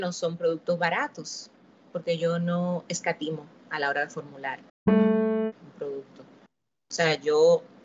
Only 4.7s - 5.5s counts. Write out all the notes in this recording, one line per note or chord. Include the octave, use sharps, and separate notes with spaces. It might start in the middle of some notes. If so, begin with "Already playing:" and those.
G3 A3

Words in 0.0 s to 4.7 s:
no son productos baratos? Porque yo no escatimo a la hora de formular